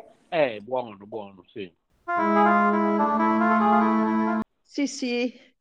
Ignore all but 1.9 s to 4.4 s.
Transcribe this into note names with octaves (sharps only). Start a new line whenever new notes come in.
F4
G#3 E4
G#4
F4
E4
A3 D4
E4
F4
A4
G#4
F4
E4
E4
F4